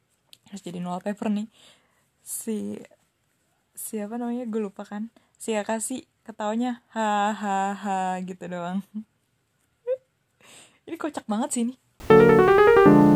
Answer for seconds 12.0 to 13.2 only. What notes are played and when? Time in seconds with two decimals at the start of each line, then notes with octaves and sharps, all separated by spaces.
12.10 D3 F#3 A#3 A4
12.20 A#4
12.29 A4
12.39 F#4
12.48 G4
12.58 G#4
12.67 A#4
12.76 G4
12.85 D3 F3 G#3 D4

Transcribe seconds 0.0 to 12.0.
Harus jadi wallpaper nih. Si siapa namanya? Gue lupa kan. Si Akashi ketawanya hahaha gitu doang. Ini kocak banget sih ini.